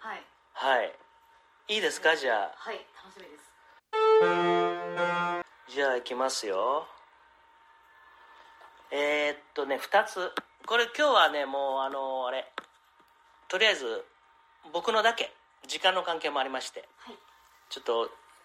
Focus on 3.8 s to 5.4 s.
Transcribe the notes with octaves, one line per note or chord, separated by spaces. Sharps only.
A4
F3
F3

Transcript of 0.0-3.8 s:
はい。はい。いいですか？じゃあ。はい。楽しみです。